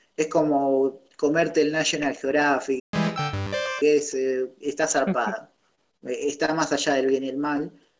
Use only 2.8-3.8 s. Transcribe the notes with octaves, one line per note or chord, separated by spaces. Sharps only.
E3 G3 G#3
D3 G5 E6
G2
C5 D5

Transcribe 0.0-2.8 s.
es como comerte el National Geographic,